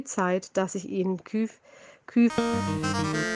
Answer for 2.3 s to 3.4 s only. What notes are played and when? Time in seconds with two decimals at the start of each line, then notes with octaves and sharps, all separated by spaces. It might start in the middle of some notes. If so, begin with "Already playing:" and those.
Already playing: D#4
2.38 A#3
2.54 G2
2.68 D#3
2.83 G2 C4
2.93 A#3
2.99 D#3 G3
3.13 F3 A3